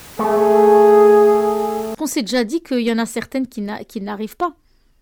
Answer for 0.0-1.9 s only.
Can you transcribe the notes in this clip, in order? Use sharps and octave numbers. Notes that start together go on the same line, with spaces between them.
A3 G#4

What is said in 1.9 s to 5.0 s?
qu'on s'est déjà dit qu'il y en a certaines qui n'arrivent pas?